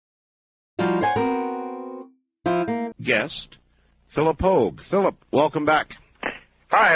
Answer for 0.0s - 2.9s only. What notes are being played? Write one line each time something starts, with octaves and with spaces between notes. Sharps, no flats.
F3 G3 D#4 F4 F#4
C5 C#5 F#5 G#5
B3 C4 F#4 A#4
F3 E4 F4
A#3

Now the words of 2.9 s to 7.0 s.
guest, Phillip Hoag. Phillip, welcome back. Hi,